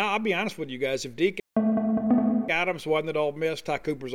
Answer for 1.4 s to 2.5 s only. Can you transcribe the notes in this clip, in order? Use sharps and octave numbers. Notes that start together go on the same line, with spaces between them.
A3
A3
A3
B3
A3